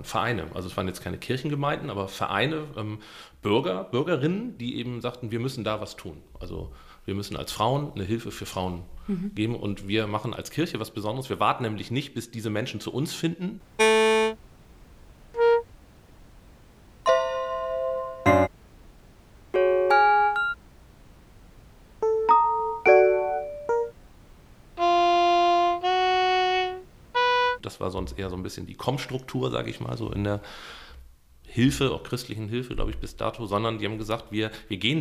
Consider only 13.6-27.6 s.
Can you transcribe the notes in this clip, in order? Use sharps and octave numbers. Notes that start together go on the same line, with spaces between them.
A3
A#4
C5 E5 C6
F#2 D4 F5 C6 C7
F#4 G#4 C#5
G#4 G#5 F6
F6
A4
A#5 D#6
F#4 A4 D5 F#5 D7
A#4
F4
F#4
B4